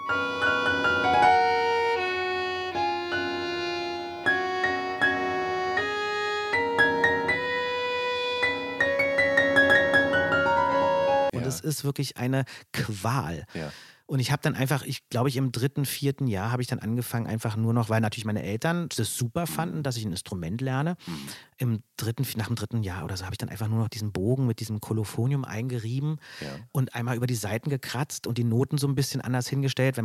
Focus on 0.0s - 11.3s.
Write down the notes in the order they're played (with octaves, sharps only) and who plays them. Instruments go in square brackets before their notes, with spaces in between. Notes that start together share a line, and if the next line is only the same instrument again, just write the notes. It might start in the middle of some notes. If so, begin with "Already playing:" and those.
Already playing: [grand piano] C#6
[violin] B4 [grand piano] F6
[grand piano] F#6
F6
F#6
F6
F#5
G#5
[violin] A#4 [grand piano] F#5
[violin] F#4
[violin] F4 [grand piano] G#5
[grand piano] F#6
[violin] F#4 [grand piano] G#6
[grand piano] A#6
[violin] F#4 [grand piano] G#6
[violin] G#4 [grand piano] A#6
[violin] A#4 [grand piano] B6
[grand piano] G#6
A#6
[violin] B4 [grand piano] B6
[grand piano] B6
[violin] C#5 [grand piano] A#6
[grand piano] C#7
B6
A#6
G#6
G#6
A#6
G#6
F#6
[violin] C#5 [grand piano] F6
[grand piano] A#5
B5
[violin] C#5 [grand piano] B5
[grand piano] A#5
G#5